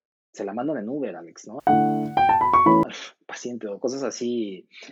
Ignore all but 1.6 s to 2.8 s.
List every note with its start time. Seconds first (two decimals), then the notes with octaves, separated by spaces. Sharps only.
1.67 D3 A3 E4 F#5
2.17 G5
2.29 A5
2.41 B5
2.53 C#6
2.66 E3 A3 C#4 E4 B5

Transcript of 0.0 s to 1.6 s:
se la mandan en Uber, Alex, ¿no?